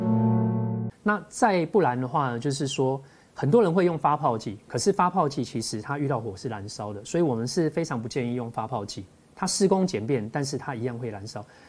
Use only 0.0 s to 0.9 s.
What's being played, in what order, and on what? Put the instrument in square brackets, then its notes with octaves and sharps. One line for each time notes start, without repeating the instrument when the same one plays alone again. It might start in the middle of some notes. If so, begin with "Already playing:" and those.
Already playing: [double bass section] A#2 F#3 A3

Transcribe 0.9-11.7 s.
那再不然的话呢，就是说很多人会用发泡剂，可是发泡剂其实它遇到火是燃烧的，所以我们是非常不建议用发泡剂。它施工简便，但是它一样会燃烧。